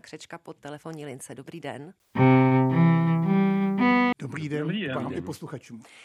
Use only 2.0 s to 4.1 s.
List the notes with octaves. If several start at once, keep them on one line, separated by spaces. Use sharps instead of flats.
C3
E3
G3
B3